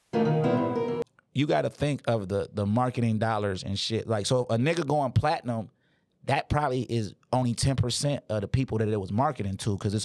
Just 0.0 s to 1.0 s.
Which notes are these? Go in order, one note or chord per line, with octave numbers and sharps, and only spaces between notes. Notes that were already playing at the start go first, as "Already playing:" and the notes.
E3 A3 C#4 D#4 F4 A#4
D#3
A#2 G3 B3 C4 E4
G#2
A#4
E3